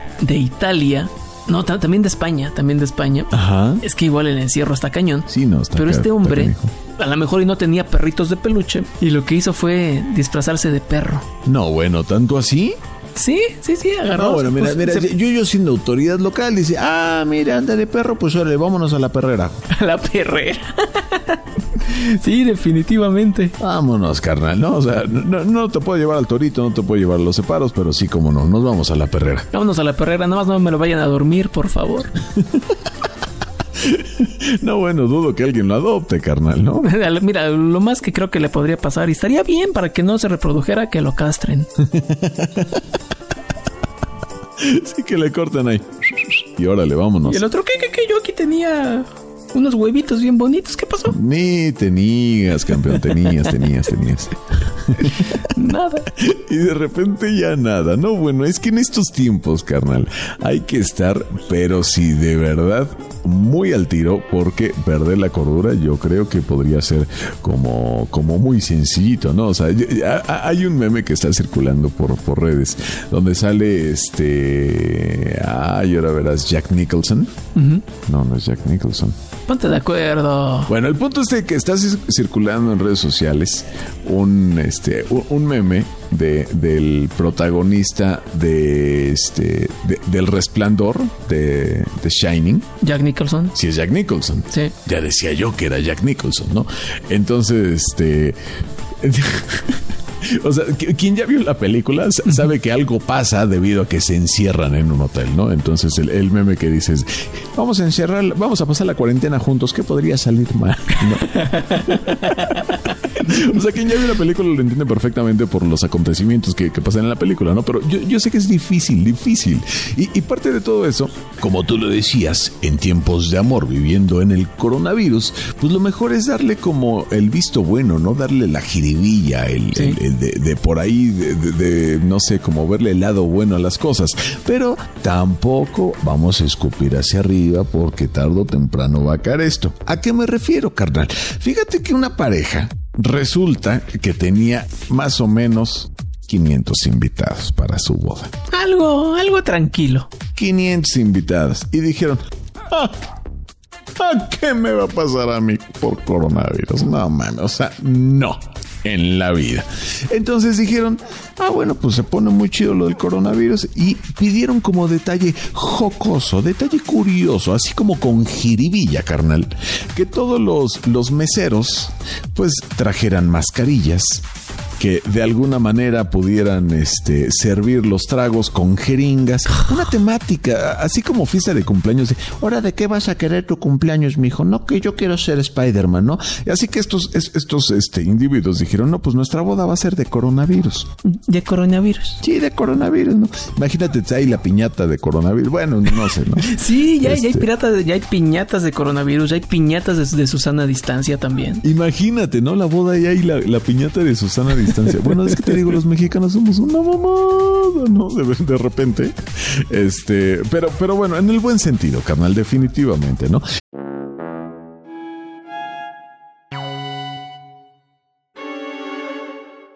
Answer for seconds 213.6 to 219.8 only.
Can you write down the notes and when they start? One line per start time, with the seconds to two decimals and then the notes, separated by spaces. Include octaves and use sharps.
213.73 C#2
214.18 E2
214.87 E4 G#5
215.45 F5 G#5
216.52 C#3 F#5 B5
218.37 C#4 D4 G4 A4 C#5